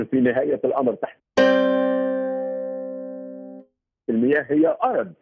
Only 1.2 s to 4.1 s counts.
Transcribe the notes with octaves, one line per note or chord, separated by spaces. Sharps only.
G3 C4 D5 G5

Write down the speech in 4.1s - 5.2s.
المياه هي أرض